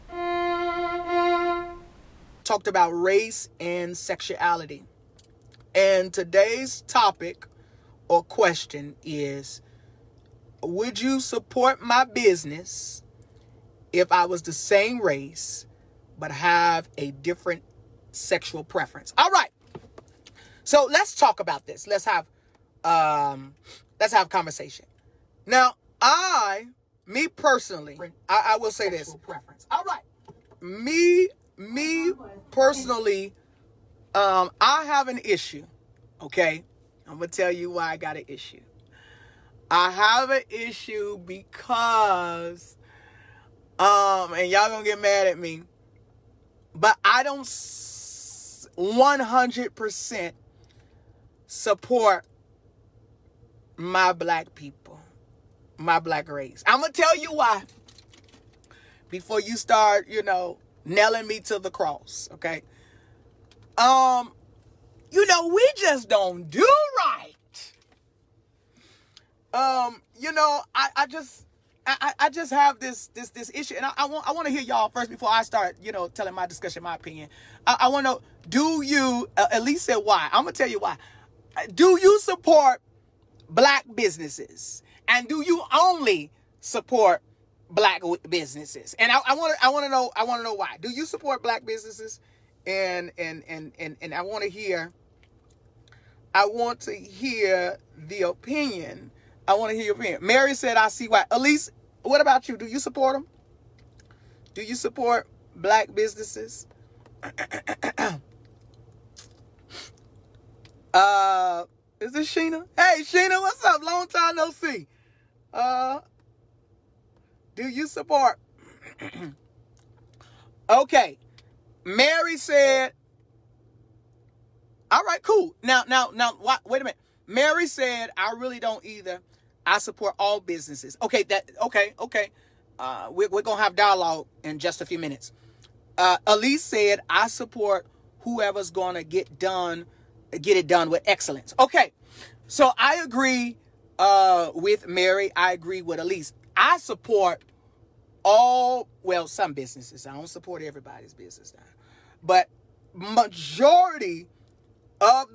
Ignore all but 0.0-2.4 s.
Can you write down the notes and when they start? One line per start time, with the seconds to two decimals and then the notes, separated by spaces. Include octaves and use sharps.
0.12 F4
1.06 F4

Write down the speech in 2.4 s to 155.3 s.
talked about race and sexuality. And today's topic or question is Would you support my business if I was the same race but have a different sexual preference? All right. So let's talk about this. Let's have um let's have conversation. Now, I me personally, I, I will say this. Preference. All right. Me me personally um I have an issue. Okay? I'm going to tell you why I got an issue. I have an issue because um and y'all going to get mad at me. But I don't 100% support my black people, my black race. I'm going to tell you why before you start, you know, nailing me to the cross, okay? Um you know, we just don't do right. Um, you know, I, I just I, I just have this this this issue, and I, I want I want to hear y'all first before I start, you know, telling my discussion, my opinion. I, I want to Do you uh, at least say why? I'm gonna tell you why. Do you support black businesses, and do you only support black businesses? And I want to I want to know I want to know why. Do you support black businesses? And and and and and I want to hear. I want to hear the opinion. I want to hear your opinion. Mary said, "I see why." Elise, what about you? Do you support them? Do you support black businesses? uh, is this Sheena? Hey, Sheena, what's up? Long time no see. Uh, do you support? okay, Mary said, all right, cool. Now, now, now, wait a minute. Mary said, I really don't either. I support all businesses. Okay, that, okay, okay. Uh, we're, we're going to have dialogue in just a few minutes. Uh, Elise said, I support whoever's going to get done, get it done with excellence. Okay. So I agree, uh, with Mary. I agree with Elise. I support all, well, some businesses. I don't support everybody's business now. But majority of